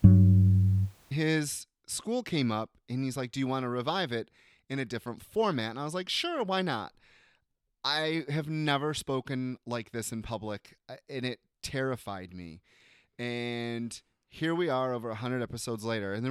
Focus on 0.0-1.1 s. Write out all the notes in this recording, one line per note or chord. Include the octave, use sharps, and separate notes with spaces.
G2 F#3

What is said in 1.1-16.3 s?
his school came up and he's like, "Do you want to revive it in a different format?" And I was like, "Sure, why not?" I have never spoken like this in public, uh, and it terrified me. And here we are over 100 episodes later. And the